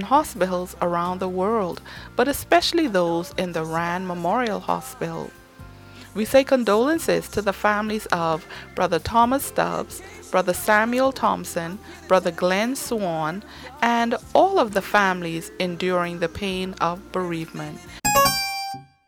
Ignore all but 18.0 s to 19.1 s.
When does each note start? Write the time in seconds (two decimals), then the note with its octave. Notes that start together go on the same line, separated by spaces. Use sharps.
18.05 G#5
18.15 C#5
18.25 G5